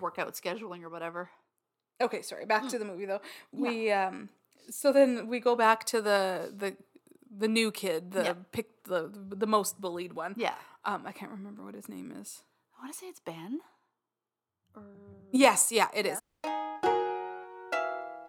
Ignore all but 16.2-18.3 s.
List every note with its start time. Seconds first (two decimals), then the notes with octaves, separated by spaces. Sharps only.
16.44 D#4 G#4
16.83 F#3 F#4 G#4 A#4
17.72 E3 E5 F5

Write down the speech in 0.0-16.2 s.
work out scheduling or whatever Okay, sorry. Back to the movie though. We um so then we go back to the the the new kid, the Yeah. pick the the most bullied one. yeah Um I can't remember what his name is. I want to say it's ben or Yes, yeah, it is.